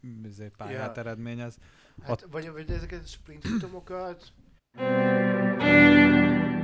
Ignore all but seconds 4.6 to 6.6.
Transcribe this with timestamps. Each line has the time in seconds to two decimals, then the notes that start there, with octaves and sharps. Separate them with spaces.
4.78 B2 G3 C4
5.60 E2 B2 G3 D4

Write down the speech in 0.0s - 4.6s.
izé, pályát Ja. eredményez. Hát, vagy, vagy ezeket a sprint futamokat